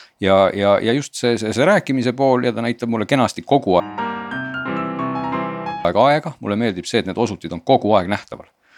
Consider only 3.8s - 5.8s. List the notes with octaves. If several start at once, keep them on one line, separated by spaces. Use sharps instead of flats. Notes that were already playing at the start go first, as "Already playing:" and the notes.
Already playing: G#2 G3 G#5 A#5
G3 A#3 A#5
C3 G6
F6
E3 G3 C4
E6
C3 C#6
G#5
A#5
E3 G3 C4 C6
G#5